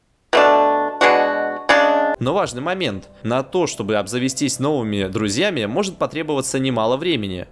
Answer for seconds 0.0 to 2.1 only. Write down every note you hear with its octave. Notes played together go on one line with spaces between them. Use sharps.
B2 A3 D4
B2 G#3 D4 F#4
C#3 G#3 D4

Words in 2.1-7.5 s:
Но важный момент. На то, чтобы обзавестись новыми друзьями, может потребоваться немало времени.